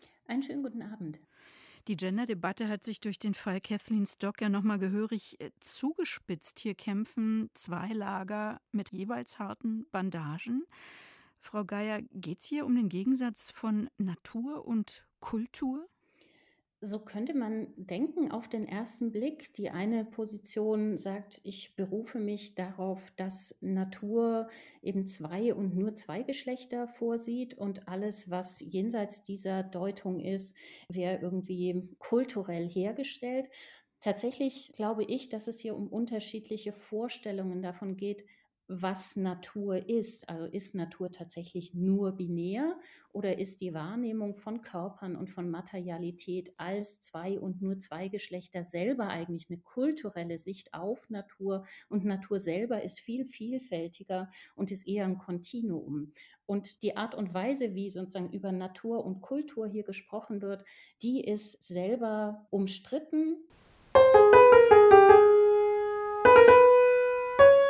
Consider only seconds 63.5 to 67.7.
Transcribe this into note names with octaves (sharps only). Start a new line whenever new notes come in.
C5
G#4
B4
A#4
G#4
G4
G#4
B4
A#4
B4
C#5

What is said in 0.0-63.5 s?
Einen schönen guten Abend. Die Gender-Debatte hat sich durch den Fall Kathleen Stock ja nochmal gehörig äh, zugespitzt. Hier kämpfen zwei Lager mit jeweils harten Bandagen. Frau Geier, geht es hier um den Gegensatz von Natur und Kultur? So könnte man denken auf den ersten Blick. Die eine Position sagt, ich berufe mich darauf, dass Natur eben zwei und nur zwei Geschlechter vorsieht und alles, was jenseits dieser Deutung ist, wäre irgendwie kulturell hergestellt. Tatsächlich glaube ich, dass es hier um unterschiedliche Vorstellungen davon geht, was Natur ist. Also ist Natur tatsächlich nur binär oder ist die Wahrnehmung von Körpern und von Materialität als zwei und nur zwei Geschlechter selber eigentlich eine kulturelle Sicht auf Natur und Natur selber ist viel vielfältiger und ist eher ein Kontinuum. Und die Art und Weise, wie sozusagen über Natur und Kultur hier gesprochen wird, die ist selber umstritten.